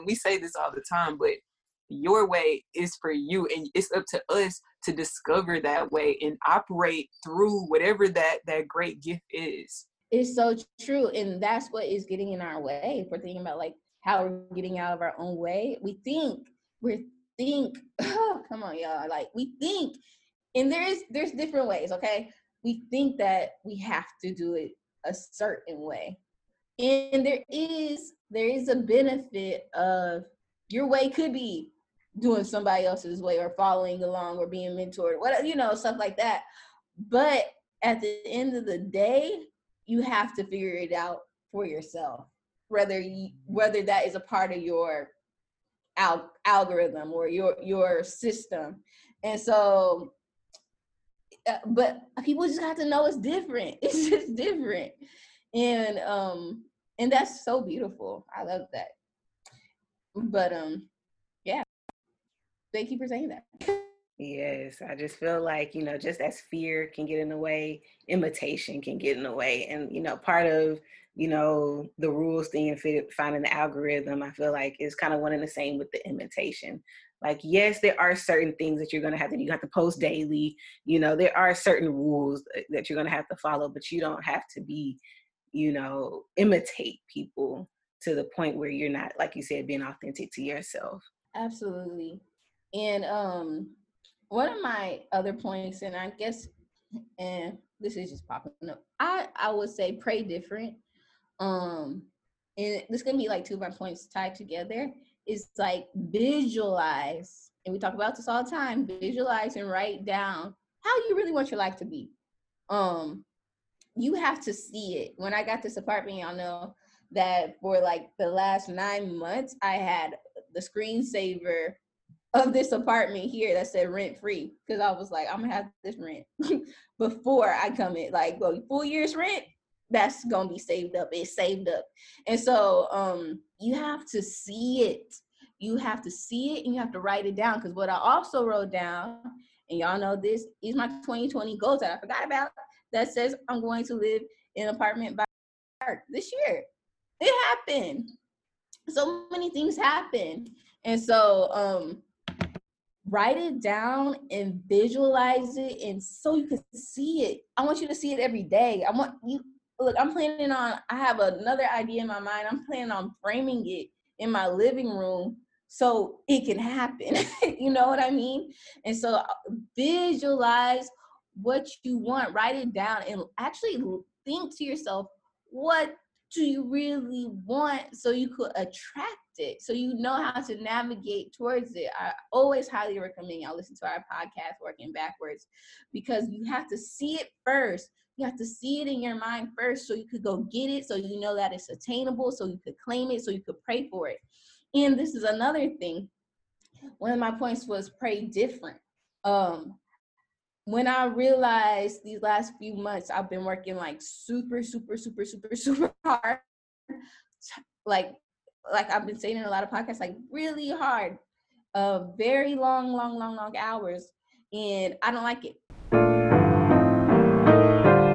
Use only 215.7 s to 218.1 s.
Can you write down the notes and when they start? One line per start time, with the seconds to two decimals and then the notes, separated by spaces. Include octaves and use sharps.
215.92 A#2 A3 D4 F4 A4
216.30 A1 G2 D3 F3
216.69 A2 F3 C4 D#4
217.08 A1 A2 G3 A#3
217.46 A2 A3 D#4 A#4
217.84 D3 G3 D4 F4 C5